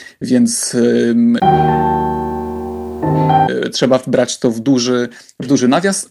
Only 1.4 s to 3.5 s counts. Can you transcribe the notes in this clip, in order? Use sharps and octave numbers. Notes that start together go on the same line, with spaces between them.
D#2 D#3 F#3 G5
A5
G2 D#3 G3 C4 D#4 A5
G5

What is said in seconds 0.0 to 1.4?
więc y,